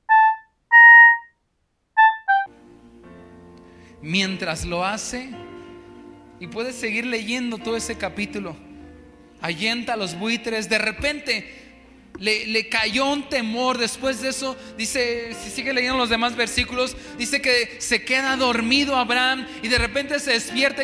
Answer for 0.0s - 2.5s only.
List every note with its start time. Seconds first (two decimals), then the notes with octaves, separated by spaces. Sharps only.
0.10 A5
0.72 A#5
1.97 A5
2.28 G5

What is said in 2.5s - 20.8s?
Mientras lo hace, y puedes seguir leyendo todo ese capítulo, ahuyenta a los buitres, de repente le, cayó un temor. Después de eso, dice, si sigue leyendo los demás versículos, dice que se queda dormido Abraham y de repente se despierta